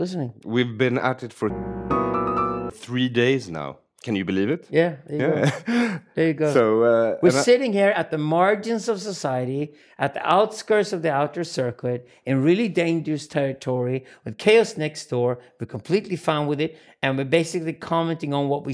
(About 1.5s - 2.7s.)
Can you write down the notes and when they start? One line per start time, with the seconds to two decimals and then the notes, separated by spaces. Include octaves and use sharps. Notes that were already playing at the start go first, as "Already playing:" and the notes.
Already playing: C2 A#2 F#3
1.90 A#2 F#3 B3 E4 C#6 D#6
2.14 D6 E6
2.27 D#6
2.37 D6 E6